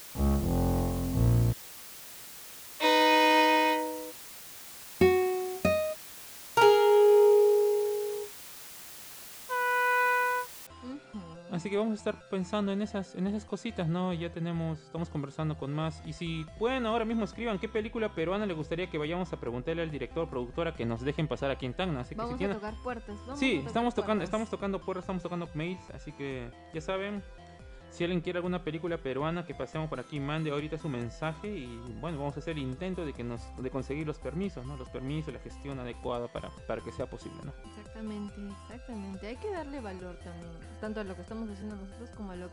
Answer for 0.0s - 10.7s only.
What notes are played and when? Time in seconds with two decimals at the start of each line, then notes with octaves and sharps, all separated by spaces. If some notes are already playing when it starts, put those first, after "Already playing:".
0.16 C#2
0.45 F1
1.14 A#1
2.81 D#4 B4
5.01 F#4
5.65 D#5
6.57 G#4 A#4
9.51 B4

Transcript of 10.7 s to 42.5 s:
ujú. Así que vamos a estar pensando en esas, en esas cositas, ¿no? Ya tenemos, estamos conversando con más. Y si pueden, ahora mismo escriban qué película peruana les gustaría que vayamos a preguntarle al director, productora, que nos dejen pasar aquí en Tacna. Así que Vamos si a tienen... tocar puertas. vamos a Sí, tocar estamos tocando, puertas. estamos tocando puertas, estamos tocando mails, así que ya saben. Si alguien quiere alguna película peruana que pasemos por aquí, mande ahorita su mensaje y bueno, vamos a hacer el intento de que nos de conseguir los permisos, ¿no? Los permisos, la gestión adecuada para, para que sea posible, ¿no? Exactamente, exactamente. Hay que darle valor también, tanto a lo que estamos haciendo nosotros como a lo